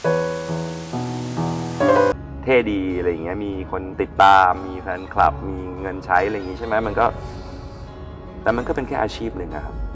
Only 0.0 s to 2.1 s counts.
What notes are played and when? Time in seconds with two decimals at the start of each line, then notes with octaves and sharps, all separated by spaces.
0.04 E2 B4 C#5
0.48 E2
0.93 B2
1.37 E2
1.80 G2 C#5
1.88 C5
1.96 B4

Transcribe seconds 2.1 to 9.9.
เท่ดีอะไรอย่างเงี้ยมีคนติดตาม มีแฟนคลับ มีเงินใช้อะไรอย่างงี้ใช่ไหมมันก็แต่มันก็เป็นแค่อาชีพหนึ่งอะครับ